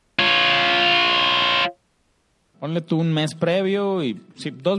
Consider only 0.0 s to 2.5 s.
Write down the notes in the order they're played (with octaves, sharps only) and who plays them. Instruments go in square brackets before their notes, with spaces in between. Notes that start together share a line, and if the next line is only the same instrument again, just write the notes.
[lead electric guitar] F4 C#5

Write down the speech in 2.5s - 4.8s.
Ponle tú un mes previo y sí, dos